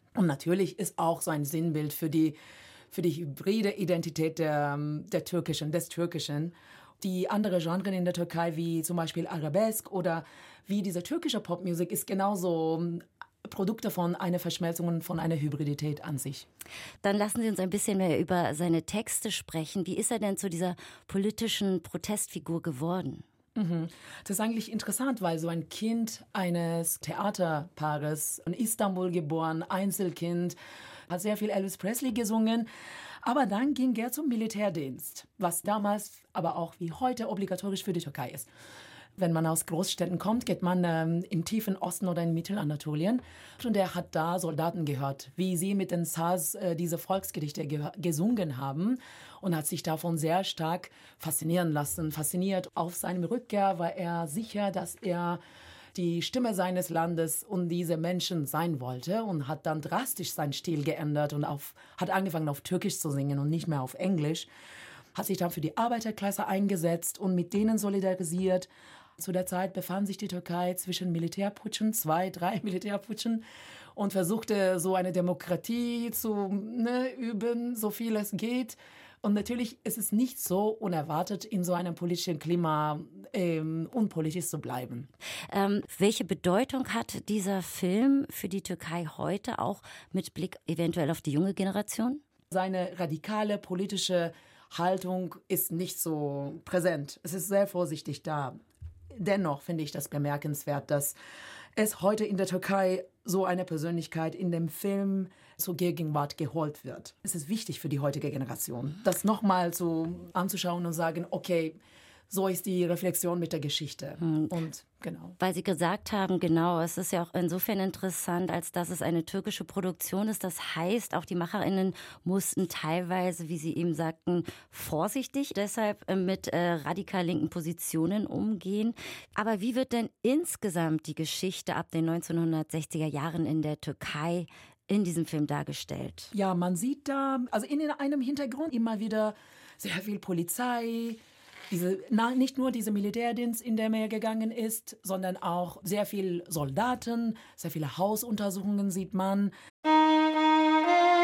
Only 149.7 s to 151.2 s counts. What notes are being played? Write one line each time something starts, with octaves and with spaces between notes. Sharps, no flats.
D#4
D#4
F4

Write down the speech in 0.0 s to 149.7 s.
Und natürlich ist auch so ein Sinnbild für die, für die hybride Identität der, ähm, der Türkischen, des Türkischen. Die andere Genres in der Türkei, wie zum Beispiel Arabesk oder wie diese türkische Popmusik, ist genauso ähm, Produkte von einer Verschmelzung und von einer Hybridität an sich. Dann lassen Sie uns ein bisschen mehr über seine Texte sprechen. Wie ist er denn zu dieser politischen Protestfigur geworden? Mhm. Das ist eigentlich interessant, weil so ein Kind eines Theaterpaares in Istanbul geboren, Einzelkind, hat sehr viel Elvis Presley gesungen. Aber dann ging er zum Militärdienst, was damals, aber auch wie heute obligatorisch für die Türkei ist. Wenn man aus Großstädten kommt, geht man ähm, im tiefen Osten oder in Mittelanatolien. Und er hat da Soldaten gehört, wie sie mit den Sars äh, diese Volksgedichte ge gesungen haben und hat sich davon sehr stark faszinieren lassen. Fasziniert auf seinem Rückkehr war er sicher, dass er die Stimme seines Landes und diese Menschen sein wollte und hat dann drastisch seinen Stil geändert und auf, hat angefangen auf Türkisch zu singen und nicht mehr auf Englisch hat sich dann für die Arbeiterklasse eingesetzt und mit denen solidarisiert, zu der Zeit befand sich die Türkei zwischen Militärputschen, zwei, drei Militärputschen und versuchte so eine Demokratie zu ne, üben, so viel es geht. Und natürlich ist es nicht so unerwartet, in so einem politischen Klima ähm, unpolitisch zu bleiben. Ähm, welche Bedeutung hat dieser Film für die Türkei heute, auch mit Blick eventuell auf die junge Generation? Seine radikale politische Haltung ist nicht so präsent. Es ist sehr vorsichtig da dennoch finde ich das bemerkenswert, dass es heute in der Türkei so eine Persönlichkeit in dem Film zur Gegenwart geholt wird. Es ist wichtig für die heutige Generation, das nochmal so anzuschauen und sagen, okay, so ist die Reflexion mit der Geschichte. Hm. Und genau. Weil Sie gesagt haben, genau, es ist ja auch insofern interessant, als dass es eine türkische Produktion ist. Das heißt, auch die MacherInnen mussten teilweise, wie Sie eben sagten, vorsichtig deshalb äh, mit äh, radikal linken Positionen umgehen. Aber wie wird denn insgesamt die Geschichte ab den 1960er Jahren in der Türkei in diesem Film dargestellt? Ja, man sieht da, also in einem Hintergrund immer wieder sehr viel Polizei, diese, na, nicht nur diese Militärdienst, in der er gegangen ist, sondern auch sehr viel Soldaten, sehr viele Hausuntersuchungen sieht man,